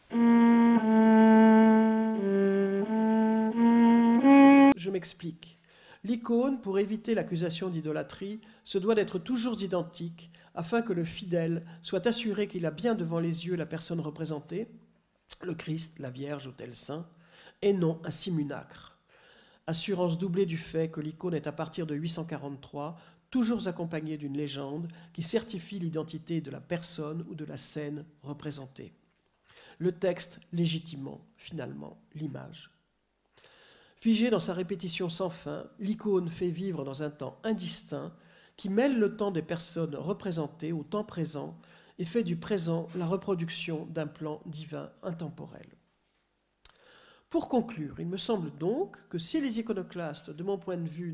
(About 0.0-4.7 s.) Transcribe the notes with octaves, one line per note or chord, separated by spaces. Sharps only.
A#3
A3
G3
A3
A#3
C#4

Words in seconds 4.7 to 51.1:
Je m'explique. L'icône, pour éviter l'accusation d'idolâtrie, se doit d'être toujours identique, afin que le fidèle soit assuré qu'il a bien devant les yeux la personne représentée, le Christ, la Vierge ou tel saint, et non un simulacre. Assurance doublée du fait que l'icône est à partir de 843 toujours accompagnée d'une légende qui certifie l'identité de la personne ou de la scène représentée. le texte légitimant finalement l'image. Figée dans sa répétition sans fin, l'icône fait vivre dans un temps indistinct qui mêle le temps des personnes représentées au temps présent et fait du présent la reproduction d'un plan divin intemporel. Pour conclure, il me semble donc que si les iconoclastes, de mon point de vue,